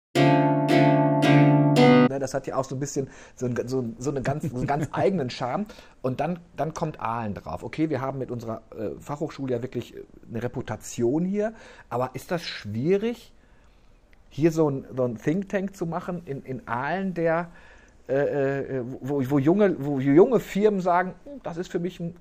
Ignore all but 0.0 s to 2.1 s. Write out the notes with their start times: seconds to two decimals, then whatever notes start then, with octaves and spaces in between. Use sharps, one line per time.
0.15 D3 F3 A3 C#4
0.69 D3 F3 A3 C#4
1.22 D3 F3 A3 C#4
1.76 B2 F#3 B3